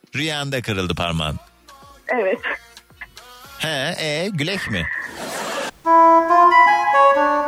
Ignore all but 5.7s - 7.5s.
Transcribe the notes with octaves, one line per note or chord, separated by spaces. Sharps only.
E4
F4
B5
G#5
C#5
D4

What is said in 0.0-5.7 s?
Rüyanda kırıldı parmağın. Evet. He, e, gülek mi?